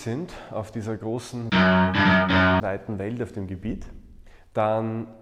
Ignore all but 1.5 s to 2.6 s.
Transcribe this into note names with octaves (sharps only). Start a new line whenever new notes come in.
F#2
G2
F#2
F#2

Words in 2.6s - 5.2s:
weiten Welt, auf dem Gebiet, dann